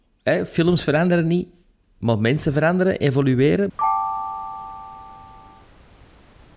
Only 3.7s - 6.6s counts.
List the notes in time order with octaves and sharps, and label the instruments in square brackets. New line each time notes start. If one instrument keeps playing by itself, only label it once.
[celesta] G5 A5 D6